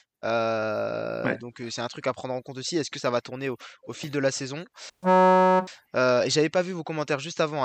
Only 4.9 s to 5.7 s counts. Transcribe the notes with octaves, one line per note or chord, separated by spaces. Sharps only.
F#3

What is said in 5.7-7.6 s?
Et j'avais pas vu vos commentaires juste avant.